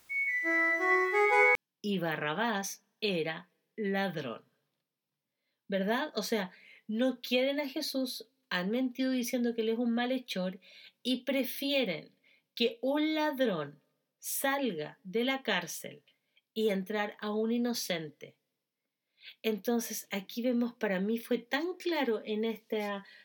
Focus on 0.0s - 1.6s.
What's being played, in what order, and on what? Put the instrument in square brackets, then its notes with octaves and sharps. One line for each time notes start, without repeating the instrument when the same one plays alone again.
[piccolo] C#7
B6
[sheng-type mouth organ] E4
F#4
[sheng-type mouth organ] G#4 [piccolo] C#7
[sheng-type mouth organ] G#4 B4